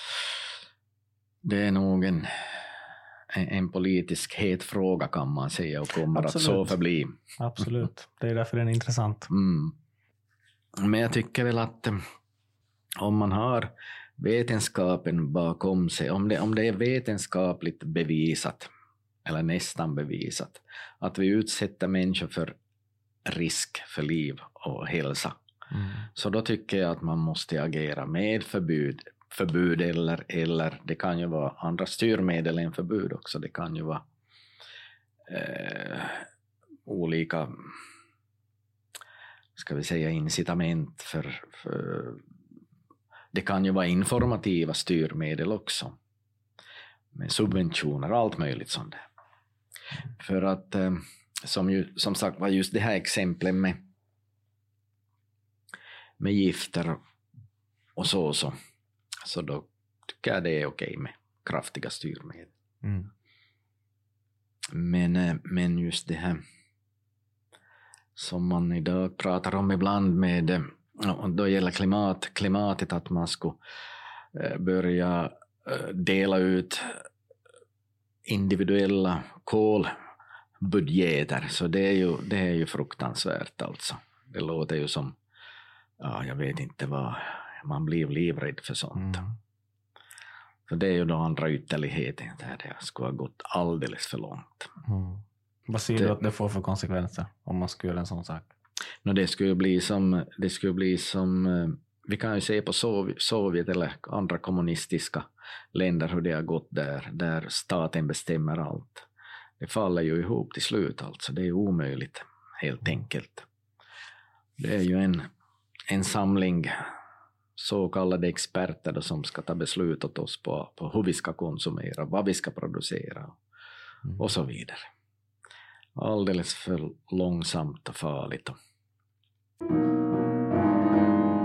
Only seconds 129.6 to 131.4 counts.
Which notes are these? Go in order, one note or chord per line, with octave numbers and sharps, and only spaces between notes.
E4
B2 F#3 A#3 D#4
B2 F#3 A#3
G2 E3 G#3 B3 E4
D#4
D4
D#4
G2 E3 G#3 B3 D#4